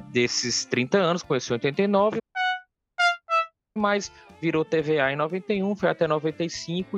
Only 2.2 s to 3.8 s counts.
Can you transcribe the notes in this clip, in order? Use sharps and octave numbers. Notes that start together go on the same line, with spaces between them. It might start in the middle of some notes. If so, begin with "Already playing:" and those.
F#5
F5
E5